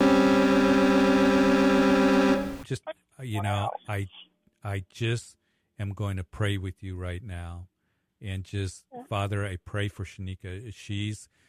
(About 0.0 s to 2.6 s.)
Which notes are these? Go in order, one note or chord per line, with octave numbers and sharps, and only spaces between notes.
G3 C4 C#4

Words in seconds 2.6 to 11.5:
just, uh, you know, I, I just am going to pray with you right now, and just Father, I pray for Shanika. She's,